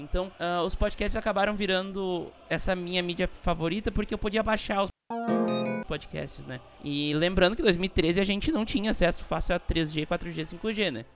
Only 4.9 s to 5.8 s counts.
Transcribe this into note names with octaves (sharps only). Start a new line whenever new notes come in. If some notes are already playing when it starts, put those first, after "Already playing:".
A#3
F3 G#3 A3
C3 D#6
B4 C#7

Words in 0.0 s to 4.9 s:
Então, uh, os podcasts acabaram virando essa minha mídia favorita porque eu podia baixar os